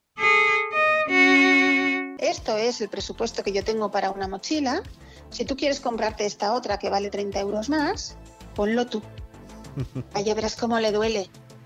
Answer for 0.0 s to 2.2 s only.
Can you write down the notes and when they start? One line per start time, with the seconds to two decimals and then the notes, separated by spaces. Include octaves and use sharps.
0.19 G#4 A4
0.72 D#5
1.09 C#4 F#4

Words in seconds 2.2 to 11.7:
Esto es el presupuesto que yo tengo para una mochila. Si tú quieres comprarte esta otra que vale 30 euros más, ponlo tú. Allá verás cómo le duele.